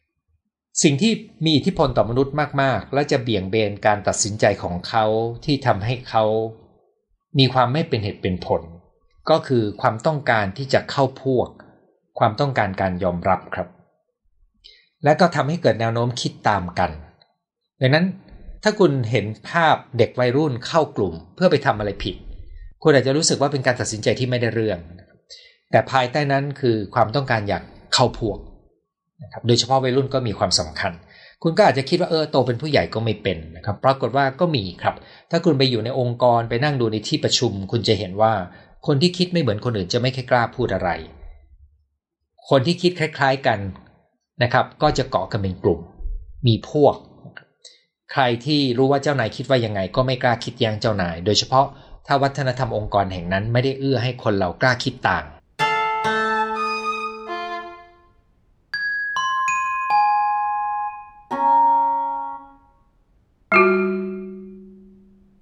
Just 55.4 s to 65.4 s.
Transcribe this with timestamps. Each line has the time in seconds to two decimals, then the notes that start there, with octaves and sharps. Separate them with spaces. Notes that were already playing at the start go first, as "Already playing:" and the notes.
55.59 A4 F5 A5
56.04 A3 A5
56.56 D#6
57.28 F4
58.74 G#6
59.16 C6
59.48 D#7
59.90 G#5
61.31 C#4 G#5 A#5
63.52 G3 F4 F#4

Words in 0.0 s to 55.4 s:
สิ่งที่มีอิทธิพลต่อมนุษย์มาก ๆ และจะเบี่ยงเบนการตัดสินใจของเขาที่ทำให้เขามีความไม่เป็นเหตุเป็นผลก็คือความต้องการที่จะเข้าพวกความต้องการการยอมรับครับและก็ทำให้เกิดแนวโน้มคิดตามกันดังนั้นถ้าคุณเห็นภาพเด็กวัยรุ่นเข้ากลุ่ม เพื่อไปทำอะไรผิดคุณอาจจะรู้สึกว่าเป็นการตัดสินใจที่ไม่ได้เรื่องแต่ภายใต้นั้นคือความต้องการอยากเข้าพวกนะครับโดยเฉพาะวัยรุ่นก็มีความสำคัญคุณก็อาจจะคิดว่าเออโตเป็นผู้ใหญ่ก็ไม่เป็นนะครับปรากฏว่าก็มีครับถ้าคุณไปอยู่ในองค์กรไปนั่งดูในที่ประชุม คุณจะเห็นว่าคนที่คิดไม่เหมือนคนอื่นจะไม่ค่อยกล้าพูดอะไรคนที่คิดคล้าย ๆกันนะครับ ก็จะเกาะกันเป็นกลุ่มมีพวกใครที่รู้ว่าเจ้านายคิดว่ายังไง ก็ไม่กล้าคิดแย้งเจ้านาย โดยเฉพาะถ้าวัฒนธรรมองค์กรแห่งนั้นไม่ได้เอื้อให้คนเรากล้าคิดต่าง